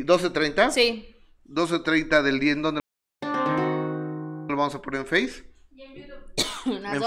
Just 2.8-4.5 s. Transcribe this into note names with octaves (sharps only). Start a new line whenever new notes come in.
D4
C4
D#3
F#4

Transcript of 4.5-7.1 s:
lo vamos a poner en Face? En.